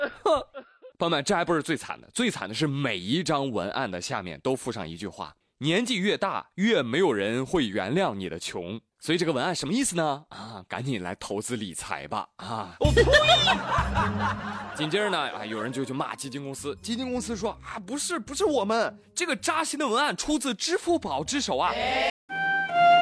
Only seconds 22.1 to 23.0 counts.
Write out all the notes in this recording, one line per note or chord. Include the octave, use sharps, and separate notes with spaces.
G5
F5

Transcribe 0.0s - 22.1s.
朋友们，这还不是最惨的，最惨的是每一张文案的下面都附上一句话：年纪越大，越没有人会原谅你的穷。所以这个文案什么意思呢？啊，赶紧来投资理财吧！啊，我呸！紧接着呢，啊，有人就去骂基金公司，基金公司说啊，不是，不是我们这个扎心的文案出自支付宝之手啊。